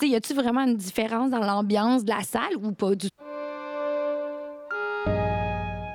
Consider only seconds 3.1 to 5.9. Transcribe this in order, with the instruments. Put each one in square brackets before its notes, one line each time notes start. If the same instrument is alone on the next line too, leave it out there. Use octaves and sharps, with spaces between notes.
[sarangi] D4 [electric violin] C5 D5
[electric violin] G#4 A#5 [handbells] F6
[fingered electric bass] A#1 G2 [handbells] D#5 [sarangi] G#5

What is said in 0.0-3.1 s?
Tu sais, y a-tu vraiment une différence dans l'ambiance de la salle ou pas du